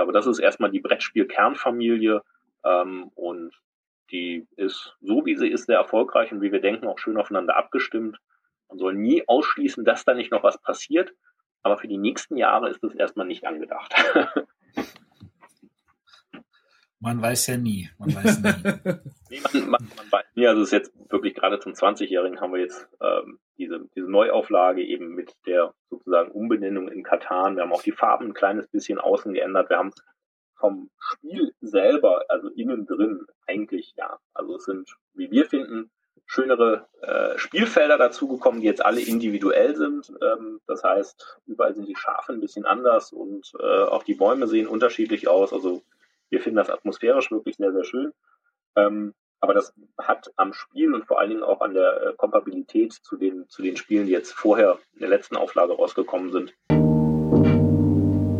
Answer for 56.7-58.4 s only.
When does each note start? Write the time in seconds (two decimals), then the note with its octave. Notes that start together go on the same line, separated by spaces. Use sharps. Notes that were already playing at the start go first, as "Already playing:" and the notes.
Already playing: D#2 D#3 A#3 D4 A4
57.32 G1 G2 D#3 A#3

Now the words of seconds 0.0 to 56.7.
Aber das ist erstmal die Brettspiel-Kernfamilie ähm, und die ist, so wie sie ist, sehr erfolgreich und wie wir denken, auch schön aufeinander abgestimmt. Man soll nie ausschließen, dass da nicht noch was passiert. Aber für die nächsten Jahre ist das erstmal nicht angedacht. Man weiß ja nie. Man weiß nie. nee, man, man, man weiß nie. Also es ist jetzt wirklich gerade zum 20-Jährigen haben wir jetzt ähm, diese, diese Neuauflage eben mit der sozusagen Umbenennung in Katan. Wir haben auch die Farben ein kleines bisschen außen geändert. Wir haben vom Spiel selber, also innen drin, eigentlich ja. Also es sind, wie wir finden, schönere äh, Spielfelder dazugekommen, die jetzt alle individuell sind. Ähm, das heißt, überall sind die Schafe ein bisschen anders und äh, auch die Bäume sehen unterschiedlich aus. Also wir finden das atmosphärisch wirklich sehr, sehr schön. Ähm, aber das hat am Spiel und vor allen Dingen auch an der äh, Kompatibilität zu den, zu den Spielen, die jetzt vorher in der letzten Auflage rausgekommen sind,